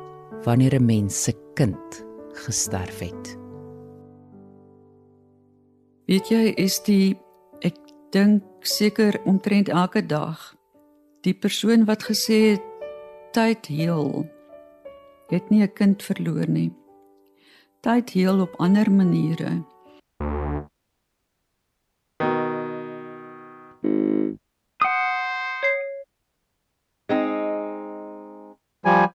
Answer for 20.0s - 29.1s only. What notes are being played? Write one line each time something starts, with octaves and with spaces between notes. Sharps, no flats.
D2
B2 D#3
G#1
C5 F#5 D#6
C#5 C7
G#3 C4 D#4
F3 G3 G#5